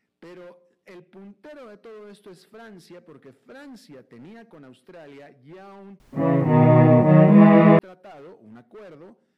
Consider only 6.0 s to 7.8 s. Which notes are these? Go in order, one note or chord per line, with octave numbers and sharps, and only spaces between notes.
C#3 E3
B2 D#3
D#3 F#3
E3 G#3